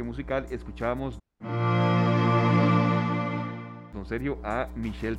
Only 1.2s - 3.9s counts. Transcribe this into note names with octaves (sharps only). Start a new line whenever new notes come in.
A#2 F3 D4